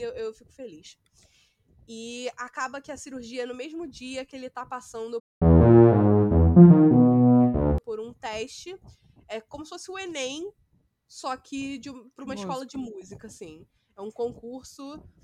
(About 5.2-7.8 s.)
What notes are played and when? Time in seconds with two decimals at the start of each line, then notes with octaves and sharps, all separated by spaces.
5.42 E2
5.61 A#2
5.91 G#2
6.31 E2
6.56 F3
6.70 D#3
6.91 B2
7.54 D2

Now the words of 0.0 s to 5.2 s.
eu, eu fico feliz. E acaba que a cirurgia é no mesmo dia que ele tá passando